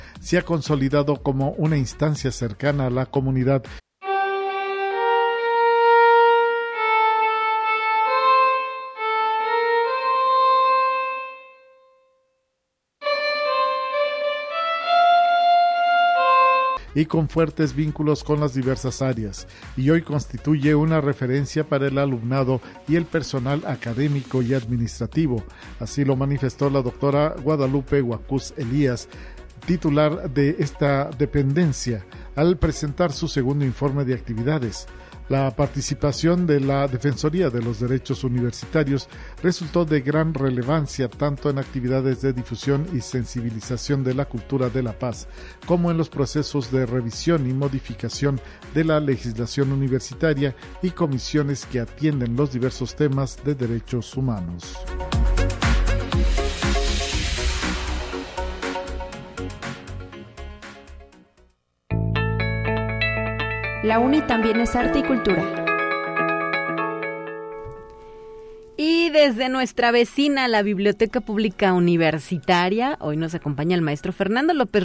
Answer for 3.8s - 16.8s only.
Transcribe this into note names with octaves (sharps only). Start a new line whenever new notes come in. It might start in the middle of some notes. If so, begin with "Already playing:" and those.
G4
G4
A#4
A#4
A4
A4
A4
C5
A4
A#4
C5
D5
C5
D5
D5
E5
F5
F5
F5
C5